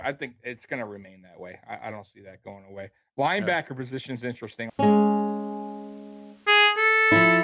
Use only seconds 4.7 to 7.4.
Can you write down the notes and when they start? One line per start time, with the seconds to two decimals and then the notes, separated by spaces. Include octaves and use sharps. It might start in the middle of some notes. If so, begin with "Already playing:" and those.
4.79 G#3 C#4
6.47 G#4
6.77 A4
7.12 F3 E4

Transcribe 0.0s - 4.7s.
I think it's going to remain that way. I, I don't see that going away. Linebacker position is interesting.